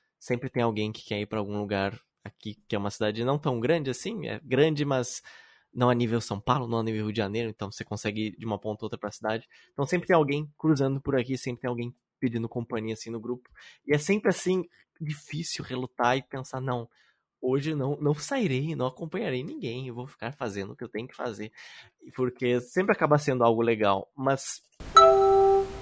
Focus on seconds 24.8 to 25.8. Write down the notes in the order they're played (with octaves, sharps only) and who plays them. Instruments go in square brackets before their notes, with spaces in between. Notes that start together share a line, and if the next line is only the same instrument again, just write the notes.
[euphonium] G4 [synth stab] E5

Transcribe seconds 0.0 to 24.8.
sempre tem alguém que quer ir para algum lugar aqui, que é uma cidade não tão grande assim, é grande, mas não a nível São Paulo, não a nível Rio de Janeiro, então você consegue ir de uma ponta a outra para a cidade. Então sempre tem alguém cruzando por aqui, sempre tem alguém pedindo companhia assim no grupo. E é sempre assim difícil relutar e pensar não, hoje não não sairei, não acompanharei ninguém, eu vou ficar fazendo o que eu tenho que fazer, porque sempre acaba sendo algo legal, mas